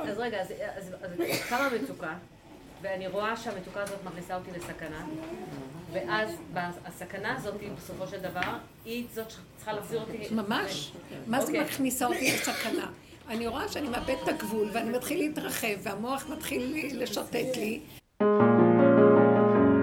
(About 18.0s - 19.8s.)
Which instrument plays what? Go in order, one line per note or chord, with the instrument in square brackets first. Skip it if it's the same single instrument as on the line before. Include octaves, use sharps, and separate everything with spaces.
[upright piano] G#3
A#2
F3
C#4
G#3
A#2
G#3
F#2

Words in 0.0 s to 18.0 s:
אז רגע, אז, קמה מצוקה, ואני רואה שהמצוקה הזאת מכניסה אותי לסכנה, ואז הסכנה הזאת, בסופו של דבר, היא זאת שצריכה להחזיר אותי... ממש. מה זה אוקיי. מכניסה אותי לסכנה? אני רואה שאני מאבד את הגבול ואני מתחיל להתרחב והמוח מתחיל לשוטט לי